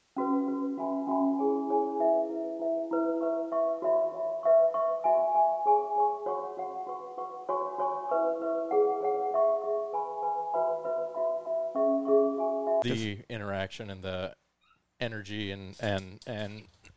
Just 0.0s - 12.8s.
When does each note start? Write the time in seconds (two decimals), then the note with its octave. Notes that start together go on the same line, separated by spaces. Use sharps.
0.17 C#4 F#4 B4
0.47 C#4 F#4 B4
0.78 C#4 F#4 E5 G#5 B5
1.07 C#4 F#4 E5 G#5 B5
1.38 E4 G#4 C#5 G#5
1.68 E4 G#4 C#5 G#5
2.00 E4 B4 E5
2.29 E4 B4 E5
2.60 E4 B4 E5
2.91 E4 B4 E5
3.21 B4 E5 C#6
3.52 B4 E5 C#6
3.82 F#4 C#5 E5 B5
4.12 F#4 C#5 E5 B5
4.43 B4 E5 C#6
4.74 B4 E5 C#6
5.04 F#4 E5 G#5
5.35 F#4 E5 G#5
5.66 G#4 C#5 G#5 C#6
5.96 G#4 C#5 G#5 C#6
6.26 F#4 C#5 F#5 C#6
6.57 F#4 C#5 F#5 C#6
6.87 F#4 B4 F#5 C#6
7.18 F#4 B4 F#5 C#6
7.49 F#4 C#5 G#5 C#6
7.78 F#4 C#5 G#5 C#6
8.09 E4 B4 E5 C#6
8.40 E4 B4 E5 C#6
8.71 G#4 C#5 F#5
9.01 G#4 C#5 F#5
9.31 G#4 E5 C#6
9.62 G#4 E5 C#6
9.93 B4 G#5 B5
10.23 B4 G#5 B5
10.54 F#4 B4 E5 B5
10.84 F#4 B4 E5 B5
11.15 F#4 E5 B5
11.45 F#4 E5 B5
11.75 C#4 G#4 E5 C#6
12.05 C#4 G#4 E5 C#6
12.37 F#4 E5 G#5 C#6
12.67 F#4 E5